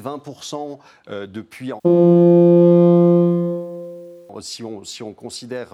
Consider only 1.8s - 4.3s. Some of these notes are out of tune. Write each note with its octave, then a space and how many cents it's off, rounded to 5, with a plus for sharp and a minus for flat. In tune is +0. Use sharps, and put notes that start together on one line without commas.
F3 -15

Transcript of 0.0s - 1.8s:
20% depuis,